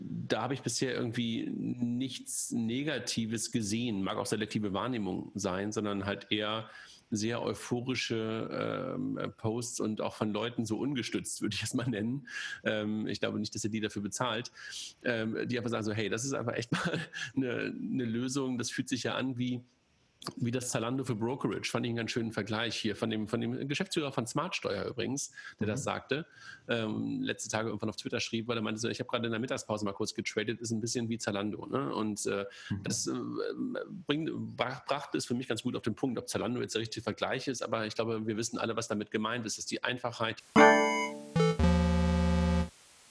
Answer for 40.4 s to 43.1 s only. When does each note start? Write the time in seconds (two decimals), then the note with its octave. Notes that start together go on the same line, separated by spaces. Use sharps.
40.56 A3 D4 G5 B5 C7 C#7
41.36 E3 A4
41.59 D#2 F3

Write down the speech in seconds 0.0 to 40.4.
da habe ich bisher irgendwie nichts Negatives gesehen. Mag auch selektive Wahrnehmung sein, sondern halt eher sehr euphorische ähm, Posts und auch von Leuten so ungestützt, würde ich es mal nennen. Ähm, ich glaube nicht, dass ihr die dafür bezahlt, ähm, die einfach sagen so, hey, das ist einfach echt mal eine, eine Lösung, das fühlt sich ja an wie wie das Zalando für Brokerage, fand ich einen ganz schönen Vergleich hier von dem, von dem Geschäftsführer von Smartsteuer übrigens, der mhm. das sagte, ähm, letzte Tage irgendwann auf Twitter schrieb, weil er meinte, so, ich habe gerade in der Mittagspause mal kurz getradet, ist ein bisschen wie Zalando. Ne? Und äh, mhm. das äh, bringt, brachte es für mich ganz gut auf den Punkt, ob Zalando jetzt der richtige Vergleich ist, aber ich glaube, wir wissen alle, was damit gemeint ist, dass die Einfachheit,